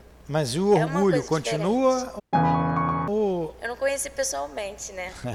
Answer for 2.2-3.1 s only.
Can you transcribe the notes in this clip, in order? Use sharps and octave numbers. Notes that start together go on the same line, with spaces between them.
E1 E2 C#3 G#5
B5
C#6
C#6
C#6